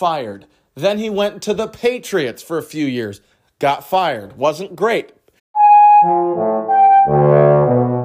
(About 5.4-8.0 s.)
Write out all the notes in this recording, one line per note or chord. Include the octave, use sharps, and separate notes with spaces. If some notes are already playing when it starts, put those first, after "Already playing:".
G#5
F3
A2
G5
D2
B2